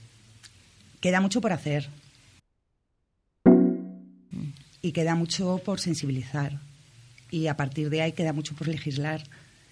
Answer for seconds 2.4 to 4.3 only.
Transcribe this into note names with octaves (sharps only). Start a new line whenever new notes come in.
F#3 B3 C#4 E4 F#4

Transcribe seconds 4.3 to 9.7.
y queda mucho por sensibilizar y a partir de ahí queda mucho por legislar.